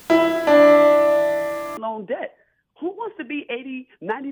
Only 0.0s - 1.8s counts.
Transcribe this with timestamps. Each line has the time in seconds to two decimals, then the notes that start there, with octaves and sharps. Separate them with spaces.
0.10 E4
0.47 D4